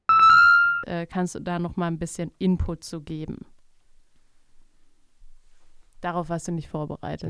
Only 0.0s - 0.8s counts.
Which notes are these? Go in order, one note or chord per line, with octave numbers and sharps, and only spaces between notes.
E6
E6
F6